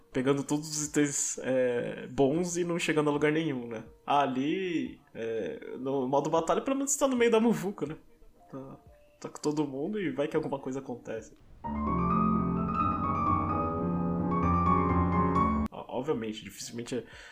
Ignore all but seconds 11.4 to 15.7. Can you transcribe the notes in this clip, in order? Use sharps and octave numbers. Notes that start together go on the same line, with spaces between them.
D2 A#5
C6
C3 F3 A3 C#6
D6
D2 D#6
C3 F3 A3
F#1 E6
D#6
E6
F#2 D#3 D#6
D#6
F#1 C#6
D6
F#2 D#3 C#6
E2 D#6
C#3
F3
E2
C#3 F3
C#6
F2 D6
D6
C#3 F#3 C#6
C6
F2 C6
C#3 F#3 C6
D2 C#6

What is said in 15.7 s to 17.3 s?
Obviamente, dificilmente